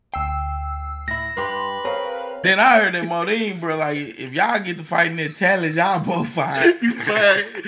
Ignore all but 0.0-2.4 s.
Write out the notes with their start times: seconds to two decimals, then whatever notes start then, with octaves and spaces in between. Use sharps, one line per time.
0.14 D2 G5 E6 C7
1.08 A2 E4 A#6
1.37 G2 G4 B4 C6
1.85 C4 G#4 A#4 C#5 F5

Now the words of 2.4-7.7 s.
Then I heard that Modine, bro. Like if y'all get to fighting that talent, y'all both fight. you fight.